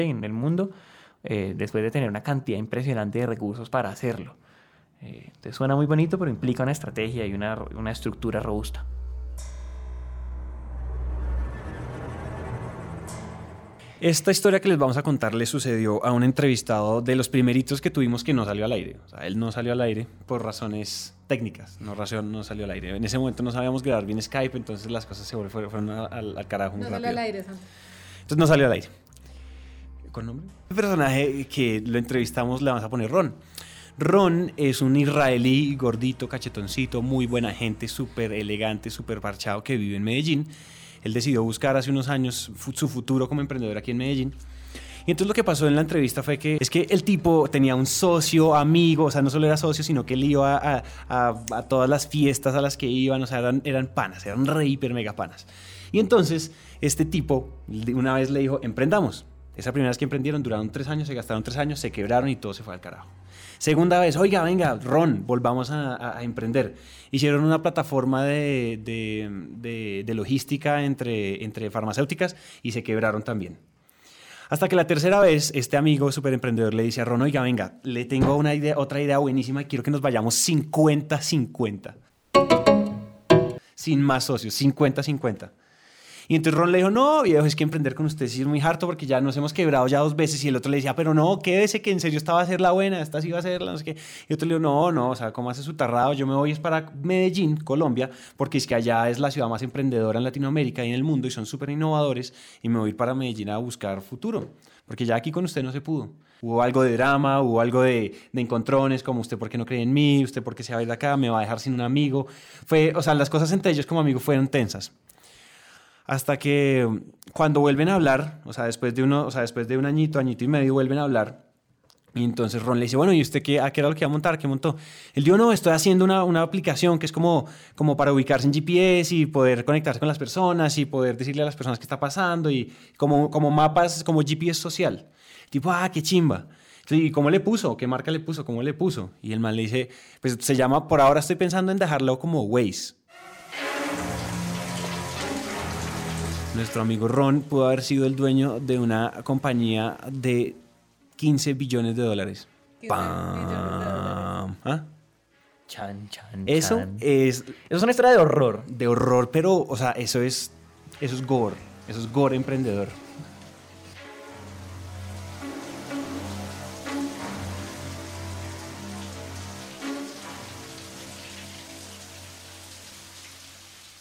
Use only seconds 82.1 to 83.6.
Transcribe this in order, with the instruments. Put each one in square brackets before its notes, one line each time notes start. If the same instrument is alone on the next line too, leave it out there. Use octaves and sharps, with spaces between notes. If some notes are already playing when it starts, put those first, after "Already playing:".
[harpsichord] C#4 F#4
B3 E4
G#3 C#4
B2 E3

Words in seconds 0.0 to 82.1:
y en el mundo eh, después de tener una cantidad impresionante de recursos para hacerlo. Eh, entonces suena muy bonito, pero implica una estrategia y una, una estructura robusta. Esta historia que les vamos a contar le sucedió a un entrevistado de los primeritos que tuvimos que no salió al aire. O sea, él no salió al aire por razones técnicas, no, razón, no salió al aire. En ese momento no sabíamos grabar bien Skype, entonces las cosas se fueron, al, al, carajo no salió al aire, Santo. Entonces no salió al aire. ¿Con nombre? El personaje que lo entrevistamos le vamos a poner Ron. Ron es un israelí gordito, cachetoncito, muy buena gente, súper elegante, súper parchado que vive en Medellín él decidió buscar hace unos años su futuro como emprendedor aquí en Medellín. Y entonces lo que pasó en la entrevista fue que es que el tipo tenía un socio, amigo, o sea, no solo era socio, sino que él iba a, todas las fiestas a las que iban, o sea, eran, eran panas, eran re hiper mega panas. Y entonces este tipo una vez le dijo, emprendamos. Esa primera vez que emprendieron duraron tres años, se gastaron tres años, se quebraron y todo se fue al carajo. Segunda vez, oiga, venga, Ron, volvamos a, emprender. Hicieron una plataforma de, de, logística entre, entre farmacéuticas y se quebraron también. Hasta que la tercera vez, este amigo súper emprendedor le dice a Ron, oiga, venga, le tengo una idea, otra idea buenísima quiero que nos vayamos 50-50,